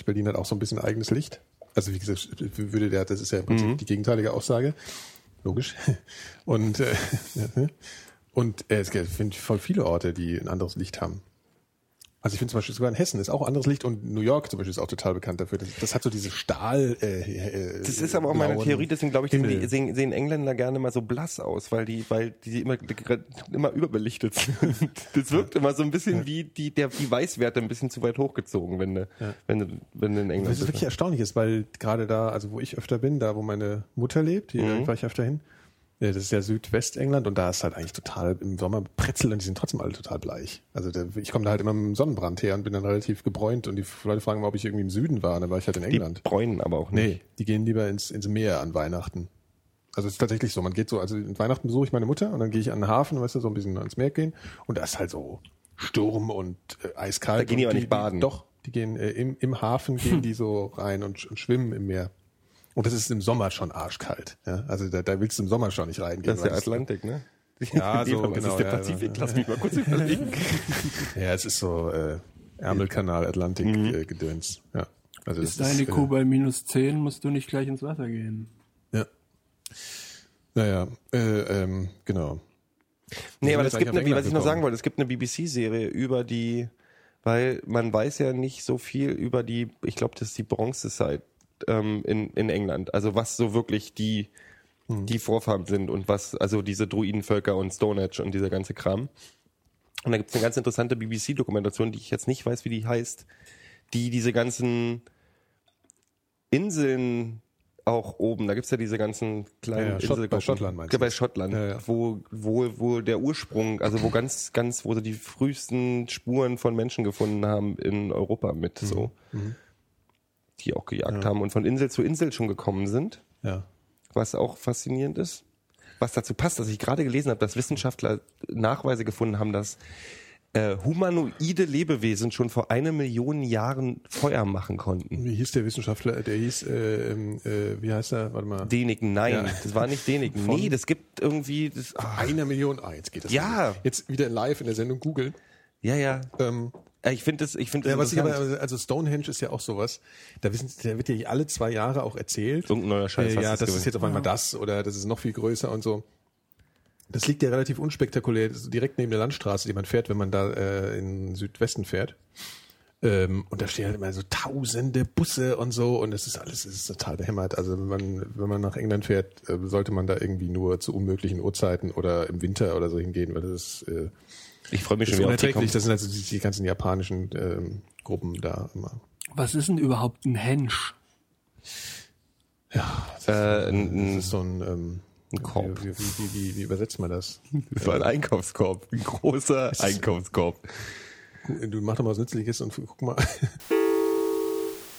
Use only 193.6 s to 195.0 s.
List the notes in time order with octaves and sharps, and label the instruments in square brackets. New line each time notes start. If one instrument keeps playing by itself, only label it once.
[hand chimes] E4 G4 A4